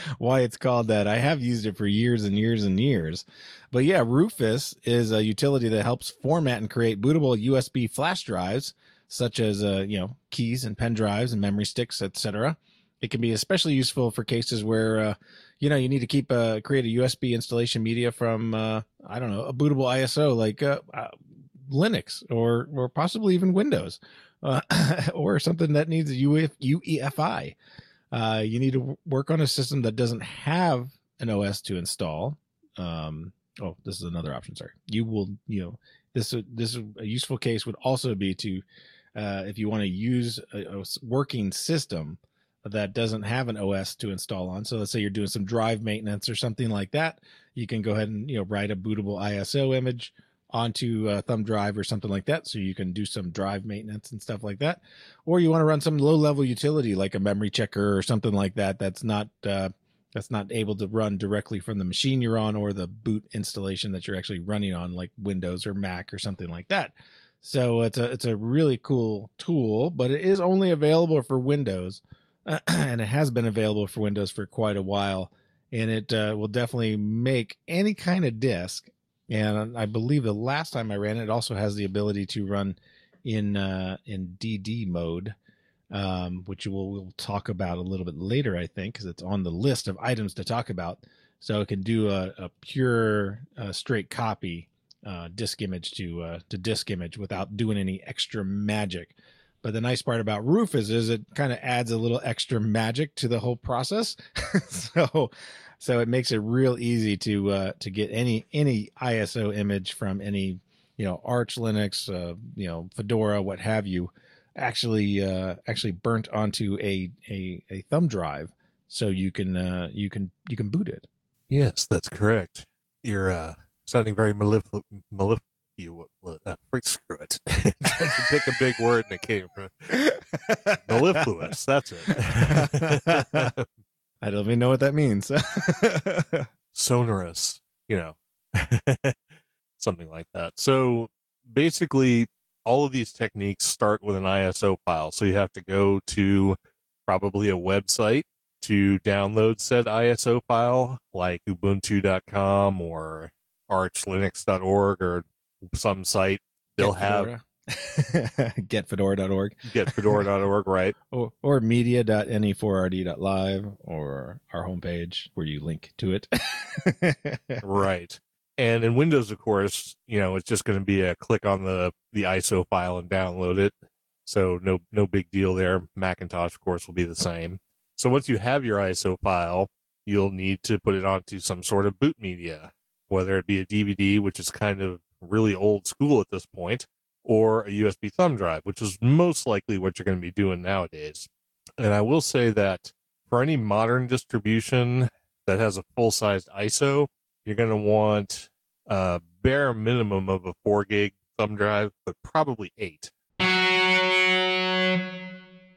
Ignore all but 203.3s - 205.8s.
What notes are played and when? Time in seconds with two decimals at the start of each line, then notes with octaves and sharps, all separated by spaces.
203.40 F#3 F#4